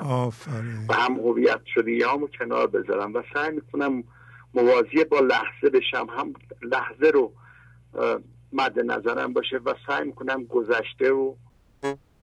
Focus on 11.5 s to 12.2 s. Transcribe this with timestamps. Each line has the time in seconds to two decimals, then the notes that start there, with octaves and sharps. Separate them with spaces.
11.83 C#3